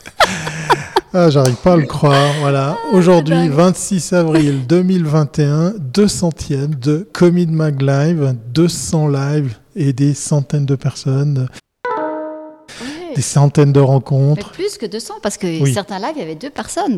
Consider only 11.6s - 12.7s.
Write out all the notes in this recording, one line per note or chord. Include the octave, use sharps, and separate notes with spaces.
B4
A4
D#4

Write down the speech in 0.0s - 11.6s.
ah, j'arrive pas à le croire. Voilà. Aujourd'hui, dingue. 26 avril 2021, 200e de Commit Mag Live, 200 lives et des centaines de personnes,